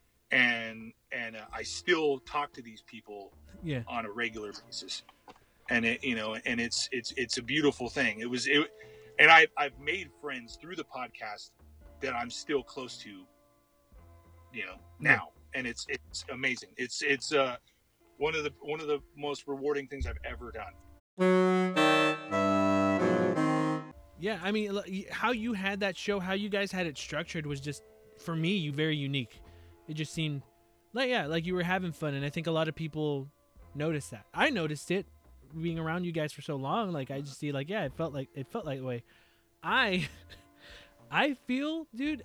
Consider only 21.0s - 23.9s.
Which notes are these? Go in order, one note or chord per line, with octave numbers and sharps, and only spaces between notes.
F#3
D#3 C#5 D5 E5 G5 A5
G2 E5
G#2 B2 F3 F#3
D#3 C4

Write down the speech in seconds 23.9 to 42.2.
Yeah, I mean, how you had that show, how you guys had it structured was just, for me, you very unique. It just seemed like, yeah, like you were having fun, and I think a lot of people noticed that. I noticed it being around you guys for so long. Like I just see, like, yeah, it felt like it felt like the way. I, I feel, dude.